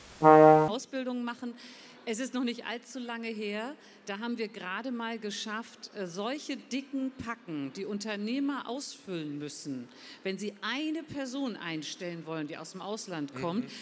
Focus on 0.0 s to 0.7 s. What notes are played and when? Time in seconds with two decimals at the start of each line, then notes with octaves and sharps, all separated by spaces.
0.23 D#3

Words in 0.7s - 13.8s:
Ausbildungen machen. Es ist noch nicht allzu lange her, da haben wir gerade mal geschafft, äh, solche dicken Packen, die Unternehmer ausfüllen müssen, wenn sie eine Person einstellen wollen, die aus dem Ausland kommt, mhm.